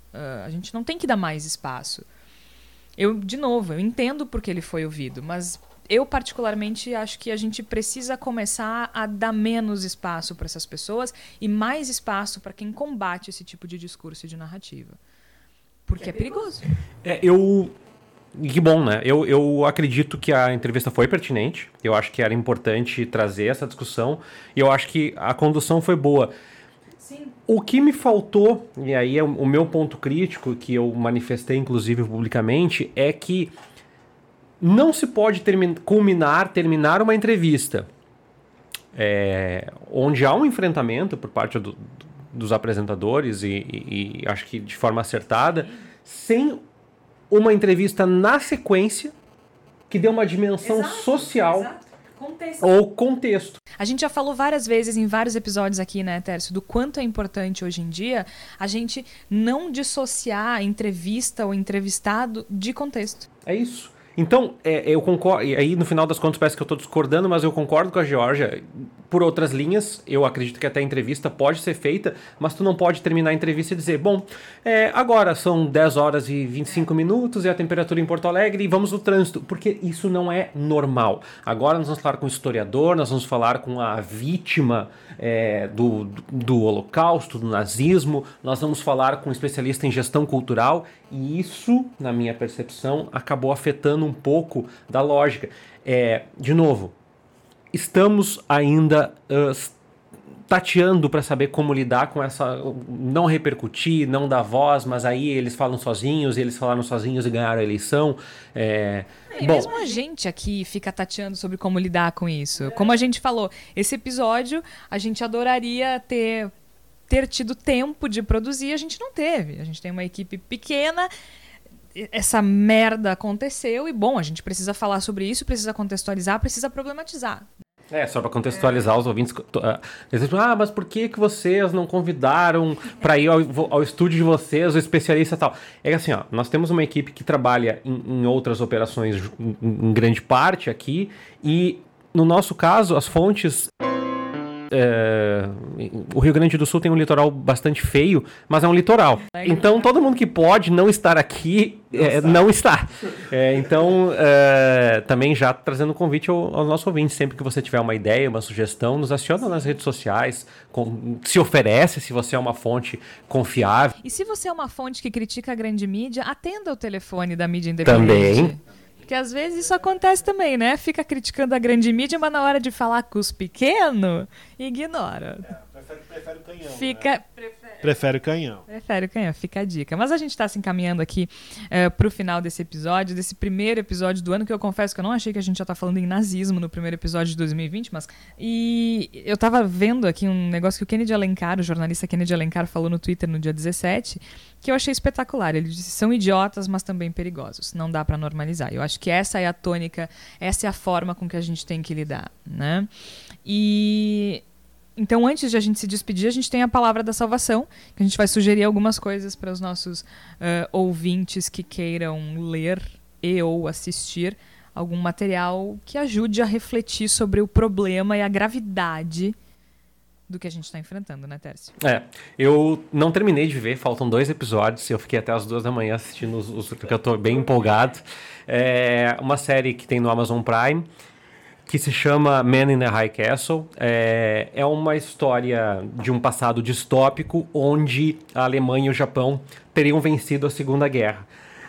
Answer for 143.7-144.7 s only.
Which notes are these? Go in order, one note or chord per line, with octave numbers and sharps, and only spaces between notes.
A#1 C4 E4 B4 C#5 C6
D3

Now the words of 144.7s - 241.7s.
É, o Rio Grande do Sul tem um litoral bastante feio, mas é um litoral. Então, todo mundo que pode não estar aqui é, não está. É, então, é, também já trazendo um convite ao, ao, nosso ouvinte, sempre que você tiver uma ideia, uma sugestão, nos aciona nas redes sociais, com, se oferece se você é uma fonte confiável. E se você é uma fonte que critica a grande mídia, atenda o telefone da mídia independente. Também. Porque às vezes isso acontece também, né? Fica criticando a grande mídia, mas na hora de falar com os pequenos, ignora. É, prefere, prefere o canhão. Fica. Né? Prefere. prefere. o canhão. Prefere o canhão, fica a dica. Mas a gente está se encaminhando aqui uh, pro final desse episódio, desse primeiro episódio do ano, que eu confesso que eu não achei que a gente já tá falando em nazismo no primeiro episódio de 2020, mas. E eu tava vendo aqui um negócio que o Kennedy Alencar, o jornalista Kennedy Alencar, falou no Twitter no dia 17, que eu achei espetacular. Ele disse: são idiotas, mas também perigosos. Não dá para normalizar. Eu acho que essa é a tônica, essa é a forma com que a gente tem que lidar, né? E então, antes de a gente se despedir, a gente tem a palavra da salvação, que a gente vai sugerir algumas coisas para os nossos uh, ouvintes que queiram ler e ou assistir algum material que ajude a refletir sobre o problema e a gravidade do que a gente está enfrentando, né, Tércio? É, eu não terminei de ver, faltam dois episódios, eu fiquei até as duas da manhã assistindo os, os porque eu estou bem empolgado. É uma série que tem no Amazon Prime, que se chama Man in the High Castle. É, é uma história de um passado distópico onde a Alemanha e o Japão teriam vencido a Segunda Guerra.